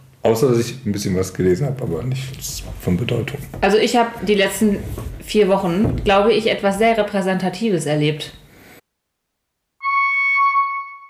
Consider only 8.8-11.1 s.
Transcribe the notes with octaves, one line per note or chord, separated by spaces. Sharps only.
C#6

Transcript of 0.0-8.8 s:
Außer, dass ich ein bisschen was gelesen habe, aber nichts von Bedeutung. Also ich habe die letzten vier Wochen, glaube ich, etwas sehr Repräsentatives erlebt.